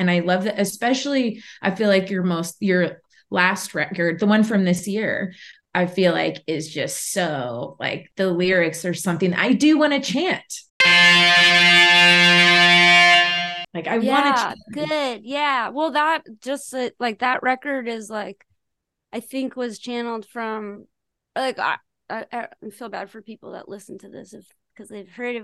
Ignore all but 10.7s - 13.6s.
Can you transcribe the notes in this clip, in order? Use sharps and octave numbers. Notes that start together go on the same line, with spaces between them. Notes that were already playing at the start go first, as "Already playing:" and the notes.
F3 C5